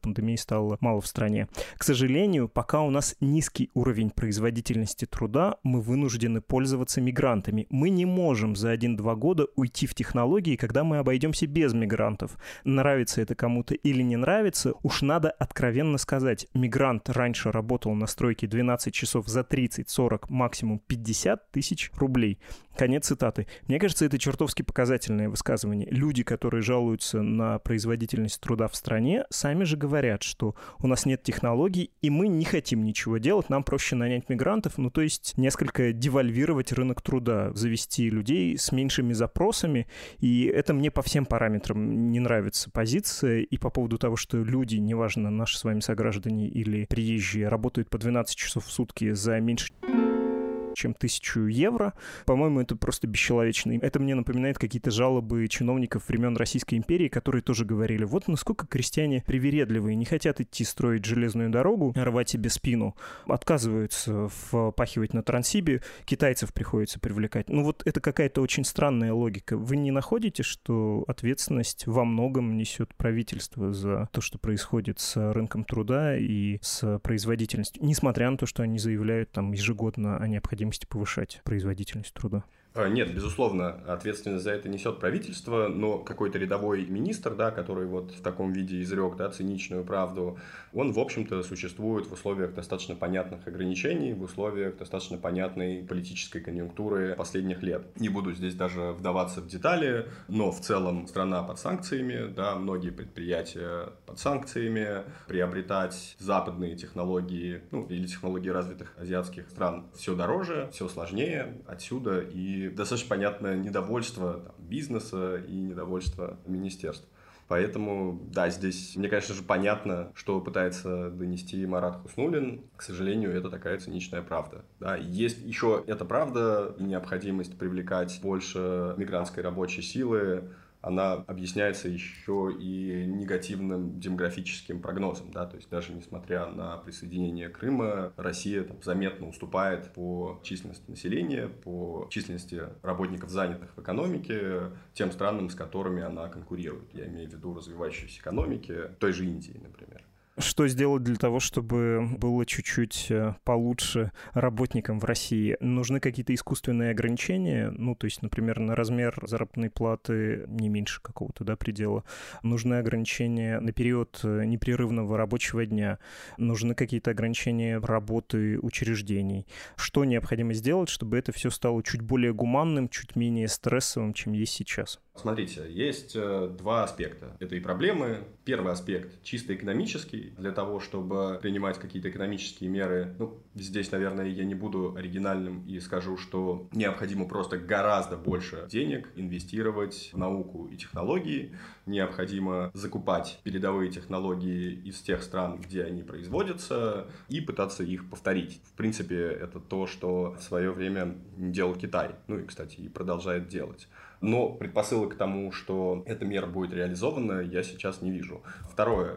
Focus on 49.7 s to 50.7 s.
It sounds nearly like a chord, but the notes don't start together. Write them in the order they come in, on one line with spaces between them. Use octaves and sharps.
F#4 C4 A#3 A4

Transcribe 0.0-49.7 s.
пандемии стало мало в стране. К сожалению, пока у нас низкий уровень производительности труда, мы вынуждены пользоваться мигрантами. Мы не можем за один-два года уйти в технологии, когда мы обойдемся без мигрантов. Нравится это кому-то или не нравится, уж надо откровенно сказать, мигрант раньше работал на стройке 12 часов за 30, 40, максимум 50 тысяч рублей. Конец цитаты. Мне кажется, это чертовски показательное высказывание. Люди, которые жалуются на производительность труда в стране, сами же говорят, что у нас нет технологий, и мы не хотим ничего делать, нам проще нанять мигрантов, ну то есть несколько девальвировать рынок труда, завести людей с меньшими запросами, и это мне по всем параметрам не нравится позиция, и по поводу того, что люди, неважно, наши с вами сограждане или приезжие, работают по 12 часов в сутки за меньше,